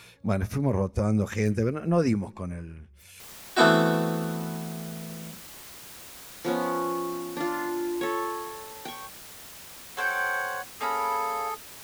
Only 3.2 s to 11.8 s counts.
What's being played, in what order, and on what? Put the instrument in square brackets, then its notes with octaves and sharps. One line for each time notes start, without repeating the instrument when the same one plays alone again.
[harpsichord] E3 A3 B3 C4 E4 F#4
[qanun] F3 B3 C#4
D4 F4
A4 C#5
G5 C#6
[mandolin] A4 C5 G5 [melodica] C#5 F#5
[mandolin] A#3 C#4 B5 [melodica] G#4 A4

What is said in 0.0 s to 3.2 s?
bueno, fuimos rotando gente, pero no, no dimos con el.